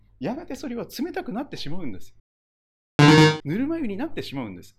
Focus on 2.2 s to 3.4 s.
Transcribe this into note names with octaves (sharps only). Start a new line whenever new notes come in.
D3
D#3
D#3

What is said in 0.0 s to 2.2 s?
やがてそれは冷たくなってしまうんです。